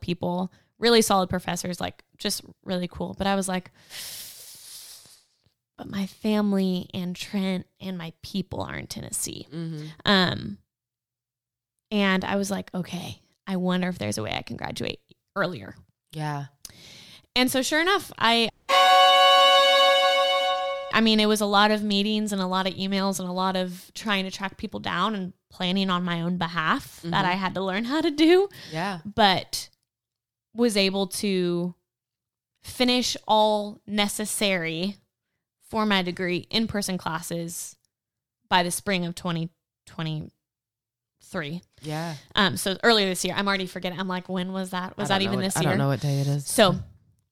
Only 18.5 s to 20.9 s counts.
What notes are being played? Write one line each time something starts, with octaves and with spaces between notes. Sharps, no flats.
C#5 F#5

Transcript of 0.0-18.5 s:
people, really solid professors, like just really cool. But I was like, but my family and Trent and my people are in Tennessee. Mm-hmm. Um, and I was like, okay, I wonder if there's a way I can graduate earlier. Yeah. And so sure enough, I